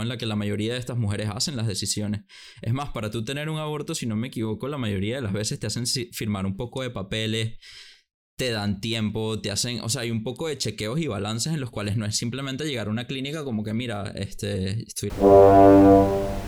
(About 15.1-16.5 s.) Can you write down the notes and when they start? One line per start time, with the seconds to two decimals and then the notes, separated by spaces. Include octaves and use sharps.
15.20 G2